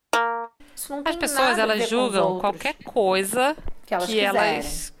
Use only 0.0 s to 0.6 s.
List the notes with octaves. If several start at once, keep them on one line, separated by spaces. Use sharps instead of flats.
A#3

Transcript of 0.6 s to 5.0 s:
Isso não As pessoas, elas julgam qualquer coisa que elas, que elas